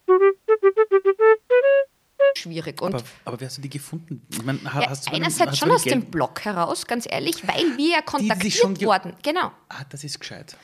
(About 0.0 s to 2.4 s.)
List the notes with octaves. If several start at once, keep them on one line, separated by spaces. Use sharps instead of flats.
F#4
G4
A4
G4
A4
G4
G4
A4
B4
C#5
C#5